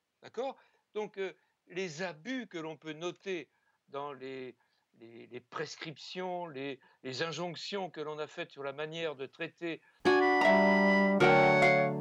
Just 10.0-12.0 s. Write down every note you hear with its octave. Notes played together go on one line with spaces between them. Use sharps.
D4 F#4 G#5
B5
G3 E5 A#5
D3 F#3 A3 A#4 C#5 F#5 G5
F5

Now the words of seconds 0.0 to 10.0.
d'accord? Donc euh, les abus que l'on peut noter dans les, les, prescriptions, les, injonctions que l'on a faites sur la manière de traiter